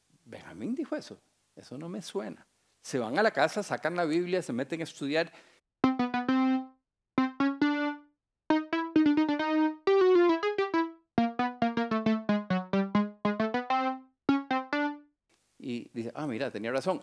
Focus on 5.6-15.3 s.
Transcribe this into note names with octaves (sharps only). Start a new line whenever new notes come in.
C4
B3
B3
C4
C4
C#4
D4
D#4
E4
D#4
D4
D#4
D4
D#4
G4
F#4
F4
E4
G#4
G4
E4
A#3
B3
A#3
A#3
A3
A3
G#3
F#3
G3
G#3
G#3
A3
B3
C4
C#4
C4
D4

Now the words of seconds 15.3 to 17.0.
y dicen, ah, mira, tenía razón.